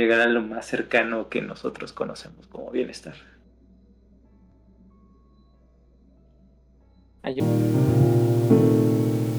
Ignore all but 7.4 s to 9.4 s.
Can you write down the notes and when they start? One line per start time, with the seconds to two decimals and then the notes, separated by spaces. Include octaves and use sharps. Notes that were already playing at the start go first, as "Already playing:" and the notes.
Already playing: A#2 D#3 G3 A#3
7.74 C3
7.87 A#2
8.00 A#2
8.50 D#3 A3 C4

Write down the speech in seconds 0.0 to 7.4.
llegar a lo más cercano que nosotros conocemos como bienestar? Hay